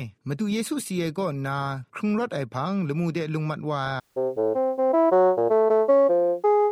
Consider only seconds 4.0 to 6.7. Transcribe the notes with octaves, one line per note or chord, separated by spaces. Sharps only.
C3
A2
C4
C4
E4
F#3
A#2
A3
A3
C#4
F3
G#4